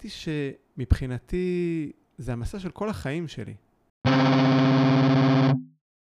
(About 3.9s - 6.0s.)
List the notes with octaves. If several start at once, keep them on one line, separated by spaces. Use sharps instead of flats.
C#3 C4